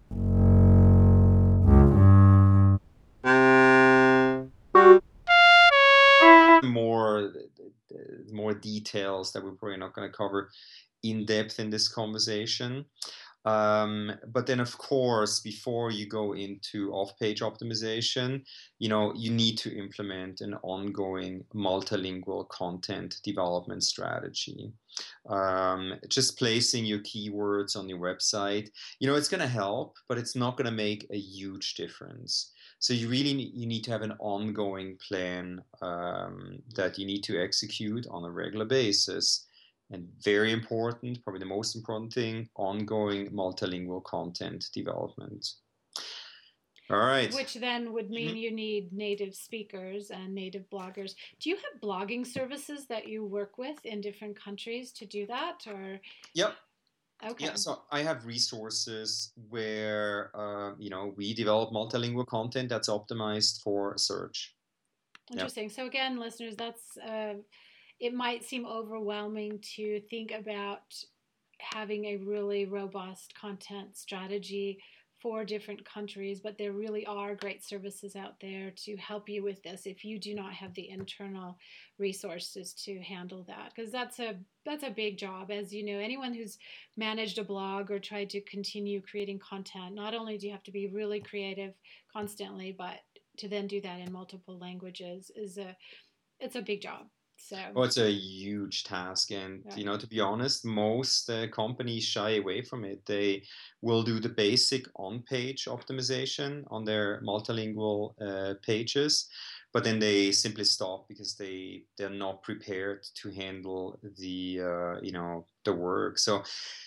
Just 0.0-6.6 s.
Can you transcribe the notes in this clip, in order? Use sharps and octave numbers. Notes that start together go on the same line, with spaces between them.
F#1
C#2
G2
C3
G3 F#4
F5
C#5
E4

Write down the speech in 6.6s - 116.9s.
more more details that we're probably not going to cover in depth in this conversation. Um, but then, of course, before you go into off-page optimization, you know you need to implement an ongoing multilingual content development strategy. Um, just placing your keywords on your website, you know, it's going to help, but it's not going to make a huge difference. So you really need, you need to have an ongoing plan um, that you need to execute on a regular basis and very important, probably the most important thing, ongoing multilingual content development. All right. Which then would mean mm-hmm. you need native speakers and native bloggers. Do you have blogging services that you work with in different countries to do that, or? Yep. Okay. Yeah, so I have resources where uh, you know we develop multilingual content that's optimized for search. Interesting. Yep. So again, listeners, that's. Uh, it might seem overwhelming to think about having a really robust content strategy for different countries, but there really are great services out there to help you with this if you do not have the internal resources to handle that. Because that's a that's a big job. As you know anyone who's managed a blog or tried to continue creating content not only do you have to be really creative constantly but to then do that in multiple languages is a it's a big job so oh, it's a huge task, and you know, to be honest, most uh, companies shy away from it. They will do the basic on-page optimization on their multilingual uh, pages, but then they simply stop because they they're not prepared to handle the uh, you know the work. So